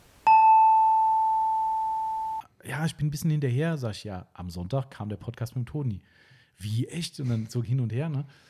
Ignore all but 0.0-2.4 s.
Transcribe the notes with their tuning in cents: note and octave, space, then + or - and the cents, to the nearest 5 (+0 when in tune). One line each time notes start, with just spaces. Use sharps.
A5 +5